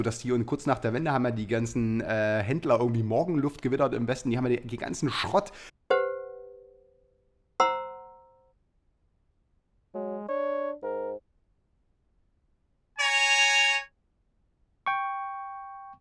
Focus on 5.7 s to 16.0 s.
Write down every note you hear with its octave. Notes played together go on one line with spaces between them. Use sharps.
G4 B4 C5 F#5
C5 F#5 A#5 C6 E6
F#3 G#3
D4 C#5
G#2 A#4
C#5 G#5 A#5
G5 C#6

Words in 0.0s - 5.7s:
dass die und kurz nach der Wende haben ja die ganzen äh, Händler irgendwie Morgenluft gewittert im Westen, die haben ja den, den ganzen Schrott,